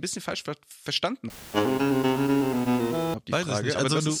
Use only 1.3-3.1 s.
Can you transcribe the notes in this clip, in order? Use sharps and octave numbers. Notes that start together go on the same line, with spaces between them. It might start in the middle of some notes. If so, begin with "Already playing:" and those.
G#2
C3
C#3
C3
C3
C#3
C#3
C3
B2
B2
A#2
E3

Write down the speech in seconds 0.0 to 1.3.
bisschen falsch ver verstanden